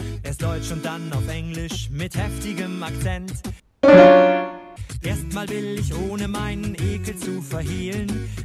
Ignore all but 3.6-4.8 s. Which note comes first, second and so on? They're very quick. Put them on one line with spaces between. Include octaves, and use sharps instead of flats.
C#4 D4 F#3 F4